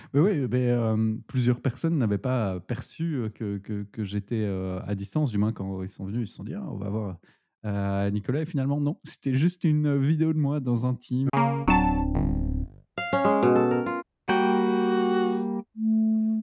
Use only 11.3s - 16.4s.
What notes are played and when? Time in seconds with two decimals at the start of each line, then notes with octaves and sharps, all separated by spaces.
11.33 C#3 A#3
11.68 D1 F#3 C4 D4 A5
12.15 G1
12.98 F5
13.13 C#4
13.24 G#3
13.43 B2
13.55 A4
13.71 A#4
13.86 F4
14.29 G3 A#3 F#4 G5
15.74 A3